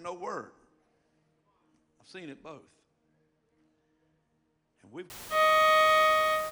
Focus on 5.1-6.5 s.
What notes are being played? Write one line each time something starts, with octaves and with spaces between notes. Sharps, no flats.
D#5 C#6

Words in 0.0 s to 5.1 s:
no Word. I've seen it both. And we've